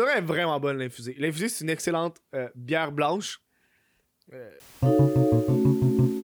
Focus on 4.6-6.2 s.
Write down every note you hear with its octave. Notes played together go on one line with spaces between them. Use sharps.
C3 D#4 F#4 A4 C#5 F5
C#3
C3
A#2
C3 A3 C#4 F#4
C#3
C3
C3